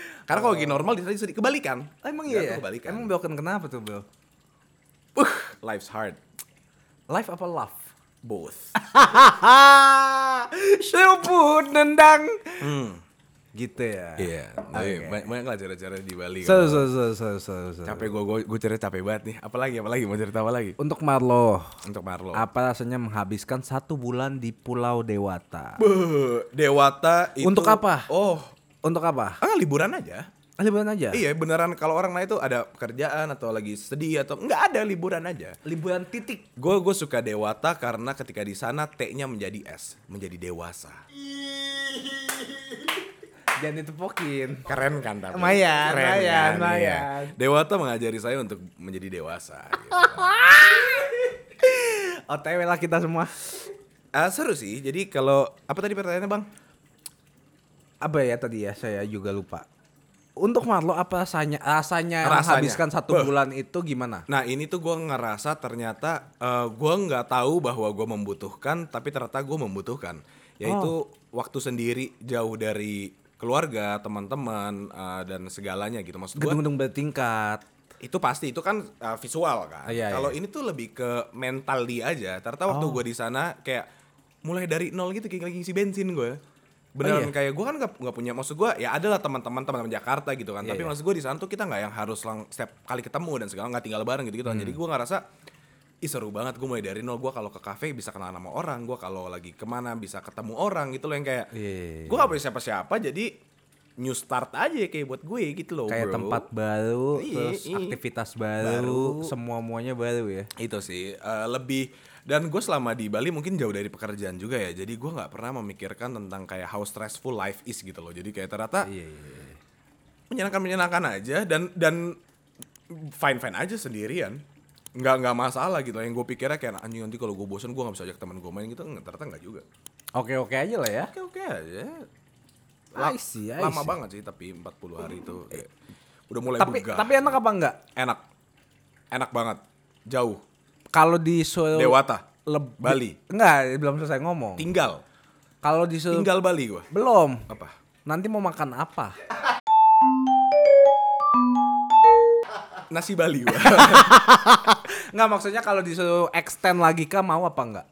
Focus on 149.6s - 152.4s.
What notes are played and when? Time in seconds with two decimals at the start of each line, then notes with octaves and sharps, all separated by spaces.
149.67 A5
150.02 C4
150.27 G5
150.52 D5
150.65 C#5
150.86 G#5
151.20 D6
151.34 B3
151.55 G#5
151.90 A5
152.04 A#4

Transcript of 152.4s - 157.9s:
nasi Bali gue Enggak maksudnya kalau disuruh extend lagi kah mau apa enggak?